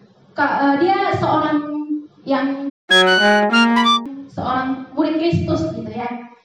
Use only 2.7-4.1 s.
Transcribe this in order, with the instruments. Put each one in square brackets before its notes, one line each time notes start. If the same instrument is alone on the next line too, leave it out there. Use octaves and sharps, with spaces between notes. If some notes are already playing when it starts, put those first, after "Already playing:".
[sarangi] F#3 [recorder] G#6
[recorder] F#6
[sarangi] G#3
[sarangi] A#3 [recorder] F6
[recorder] B5
D6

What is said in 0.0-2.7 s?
uh, dia seorang yang